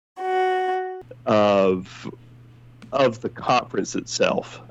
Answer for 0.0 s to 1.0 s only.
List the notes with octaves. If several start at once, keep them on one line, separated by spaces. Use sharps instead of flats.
F#4